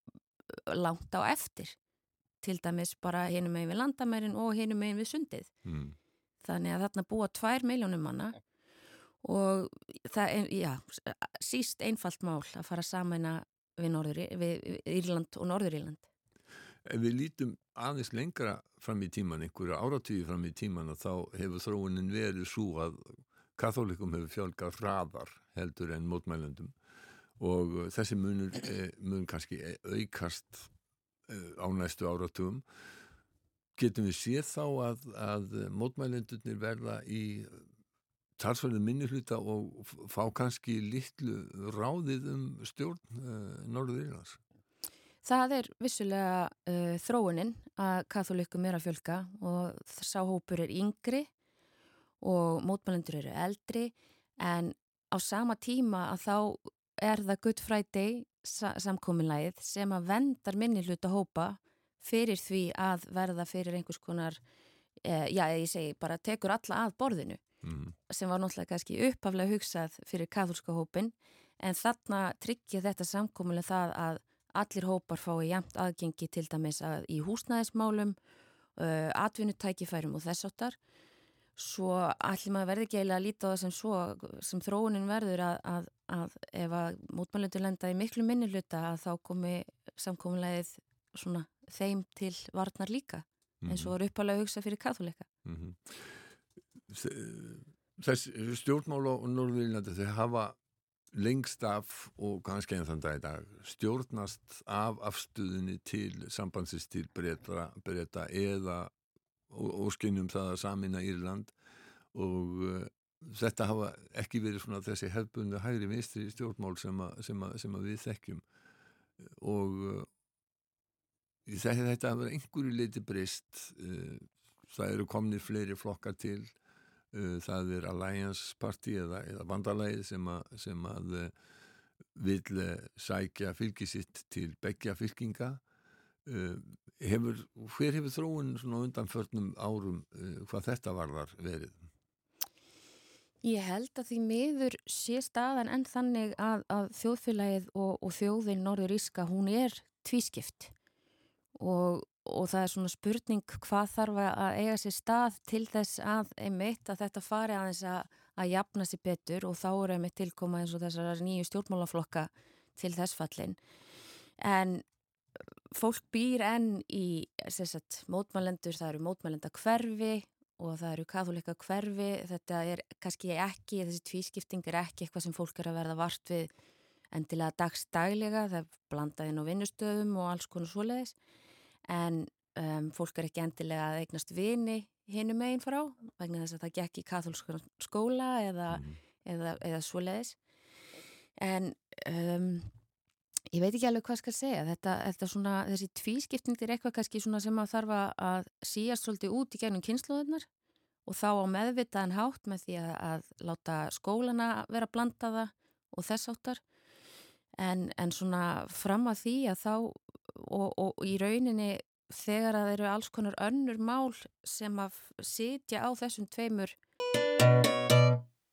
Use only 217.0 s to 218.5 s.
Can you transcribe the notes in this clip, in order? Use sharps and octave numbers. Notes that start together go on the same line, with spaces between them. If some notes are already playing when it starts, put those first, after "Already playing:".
Already playing: B4
D4
B2
B2 C#5
B2 D5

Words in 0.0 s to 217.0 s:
langt á eftir. Til dæmis bara hinum megin við landamærin og hinum megin við sundið. Mm. Þannig að þarna búa tvær miljónum manna og það er, já, síst einfalt mál að fara saman við, Norður, við Írland og Norður Írland. Ef við lítum aðeins lengra fram í tíman, einhverju áratíði fram í tíman þá hefur þróunin verið svo að kathólikum hefur fjölgað hraðar heldur en mótmælendum og þessi munur eh, mun kannski aukast eh, á næstu áratugum. Getum við séð þá að, að mótmælendurnir verða í talsverðu minni hluta og fá kannski litlu ráðið um stjórn uh, Norður Írlands? Það er vissulega uh, þróunin að katholikum er að fjölka og sáhópur er yngri og mótmælendur eru eldri en á sama tíma að þá er það Good Friday samkominlægið sem að vendar minni hluta hópa fyrir því að verða fyrir einhvers konar, eh, já ég segi bara tekur alla að borðinu mm. sem var náttúrulega kannski uppaflega hugsað fyrir kathólska hópin en þarna tryggja þetta samkomulega það að allir hópar fái jæmt aðgengi til dæmis að í húsnæðismálum, uh, atvinnutækifærum og þess áttar svo allir maður verði ekki eiginlega að líta á það sem svo, sem þróunin verður að, að, að ef að mótmælundur lenda í miklu minni hluta að þá komi samkomulegið svona þeim til varnar líka eins og mhm. er uppalega hugsað fyrir katholeika. Mm -hmm þess stjórnmála og Norðvílandi þau hafa lengst af og kannski enn þann dag í dag stjórnast af afstuðinni til sambandsist til breyta, breyta eða óskinnum það að samina Írland. Og uh, þetta hafa ekki verið svona þessi hefbundu hægri vinstri stjórnmál sem, a, sem, a, sem við þekkjum. Og uh, þetta hafa einhverju leiti breyst uh, það eru komnið fleiri flokkar til. Uh, það er Alliance Party eða, eða vandalæði sem sem að uh, vil uh, sækja fylgisitt til begja fylkinga. Hefur, hver hefur þróun svona undanförnum árum hvað þetta varðar verið? Ég held að því miður sé staðan enn þannig að, að þjóðfélagið og, og þjóðin Norður Íska hún er tvískipt. Og og það er svona spurning hvað þarf að eiga sér stað til þess að einmitt að þetta fari aðeins að, að jafna sér betur og þá er einmitt tilkoma eins og þessar nýju stjórnmálaflokka til þess fallin. En fólk býr enn í sagt, mótmælendur, það eru mótmælenda hverfi og það eru katholika hverfi, þetta er kannski ekki, þessi tvískipting er ekki eitthvað sem fólk er að verða vart við endilega dagstaglega, það er blandaðinn á vinnustöðum og alls konar svoleiðis en um, fólk er ekki endilega að eignast vini hinnum meginn frá vegna þess að það gekk í katholska skóla eða, mm. eða, eða svoleiðis. En um, ég veit ekki alveg hvað skal segja. Þetta, þetta svona, þessi tvískipting er eitthvað kannski sem að þarf að síast svolítið út í gennum kynsluðunar og þá á meðvitaðan hátt með því að, að láta skólana vera blandaða og þess áttar en, en svona fram að því að þá og, og í rauninni þegar að þeir eru alls konar önnur mál sem að sitja á þessum tveimur